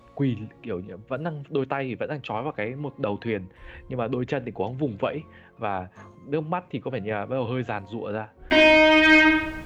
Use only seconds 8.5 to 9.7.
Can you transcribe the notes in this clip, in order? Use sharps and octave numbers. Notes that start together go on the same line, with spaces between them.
D#4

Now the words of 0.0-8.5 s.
quỳ kiểu như vẫn đang đôi tay thì vẫn đang trói vào cái một đầu thuyền nhưng mà đôi chân thì cố gắng vùng vẫy và nước mắt thì có vẻ như là bắt đầu hơi giàn rụa ra.